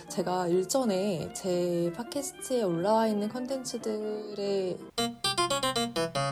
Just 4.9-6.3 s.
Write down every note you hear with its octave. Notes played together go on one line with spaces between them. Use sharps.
A#3
G4
F4
C#4
C4
A#3
E3
C#3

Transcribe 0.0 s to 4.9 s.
제가 일전에 제 팟캐스트에 올라와 있는 컨텐츠들의